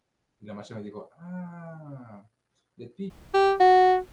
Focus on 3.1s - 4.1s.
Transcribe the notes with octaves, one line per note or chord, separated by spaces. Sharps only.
G4
F#4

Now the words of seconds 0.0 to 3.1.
Y la maestra me dijo: Ah, de ti